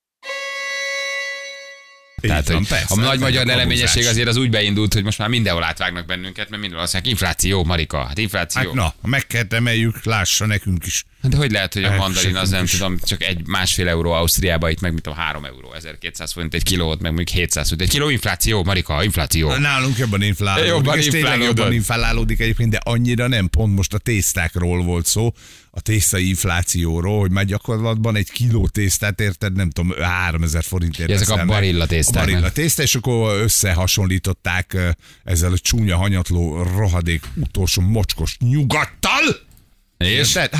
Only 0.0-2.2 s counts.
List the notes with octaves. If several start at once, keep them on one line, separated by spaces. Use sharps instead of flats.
C#5 B6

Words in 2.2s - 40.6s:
Tehát, van, hogy persze, a nagy magyar abuzás. azért az úgy beindult, hogy most már mindenhol átvágnak bennünket, mert mindenhol azt mondják, infláció, Marika, hát infláció. Hát na, ha meg kell emeljük, lássa nekünk is. De hogy lehet, hogy a mandalin az nem tudom, csak egy másfél euró Ausztriába, itt meg mit tudom, 3 euró, 1200 forint egy kilót, meg mondjuk 700 forint. Egy kiló infláció, Marika, infláció. Nálunk jobban inflálódik. Jobban és tényleg jobban inflálódik egyébként, de annyira nem. Pont most a tésztákról volt szó, a tészta inflációról, hogy már gyakorlatban egy kiló tésztát érted, nem tudom, 3000 forintért. Ezek a barilla tészták, A barilla tészta, és akkor összehasonlították ö, ezzel a csúnya, hanyatló, rohadék, utolsó mocskos nyugattal. És? Érted?